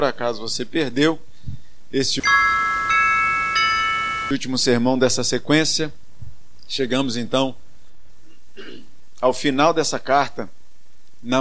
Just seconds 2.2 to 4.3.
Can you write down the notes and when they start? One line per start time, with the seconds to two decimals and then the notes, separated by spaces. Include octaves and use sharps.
2.24 C#6 E6 G#6 C7
2.89 E6 G#6 C#7 E7
3.56 E6 A6 C#7 F#7